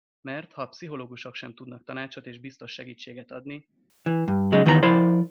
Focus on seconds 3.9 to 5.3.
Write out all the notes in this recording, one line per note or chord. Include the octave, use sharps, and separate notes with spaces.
E3
G2
C#3 F#3 G#3 D#4
D#2 D#3 E3 B3 A#4 A#5
F3 E4 A#4 C5 D5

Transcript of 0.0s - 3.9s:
Mert ha a pszichológusok sem tudnak tanácsot és biztos segítséget adni,